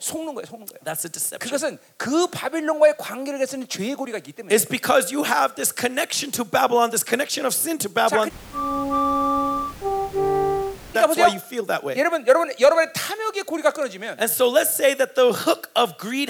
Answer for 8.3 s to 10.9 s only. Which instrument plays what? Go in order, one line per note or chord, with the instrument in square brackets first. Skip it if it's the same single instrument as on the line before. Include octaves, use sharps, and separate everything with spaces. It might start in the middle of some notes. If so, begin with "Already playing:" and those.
[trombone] C#4 [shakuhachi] D6
[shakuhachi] D6
[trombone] G4
[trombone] D3 [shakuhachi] G4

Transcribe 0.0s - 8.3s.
속는 거예요, 속는 거예요. That's a deception. 그것은 그 바빌론과의 관계를 해서는 죄의 고리가 있기 때문에. It's because you have this connection to Babylon, this connection of sin to 자, Babylon.